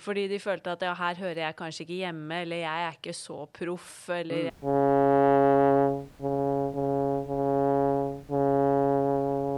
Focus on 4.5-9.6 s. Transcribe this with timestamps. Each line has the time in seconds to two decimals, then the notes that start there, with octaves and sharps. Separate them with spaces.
4.65 C#3
6.22 C#3
6.74 C#3
7.27 C#3
8.31 C#3